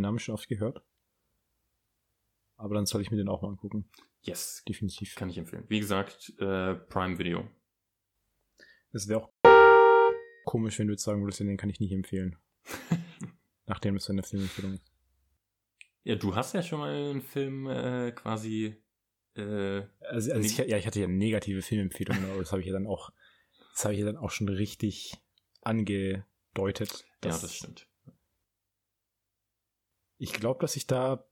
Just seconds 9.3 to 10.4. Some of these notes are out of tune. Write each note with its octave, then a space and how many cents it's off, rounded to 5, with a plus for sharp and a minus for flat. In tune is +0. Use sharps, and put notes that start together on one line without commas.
G4 +0 A#4 -5